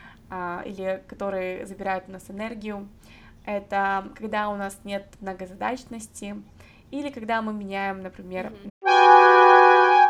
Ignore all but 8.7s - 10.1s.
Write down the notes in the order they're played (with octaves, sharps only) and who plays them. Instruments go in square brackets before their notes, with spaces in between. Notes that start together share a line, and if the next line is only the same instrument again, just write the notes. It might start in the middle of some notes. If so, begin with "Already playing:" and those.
[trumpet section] F#4 G4 B4 [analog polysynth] G5 G#5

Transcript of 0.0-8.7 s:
а, или которые забирают у нас энергию. Это когда у нас нет многозадачности, или когда мы меняем, например, mm-hmm.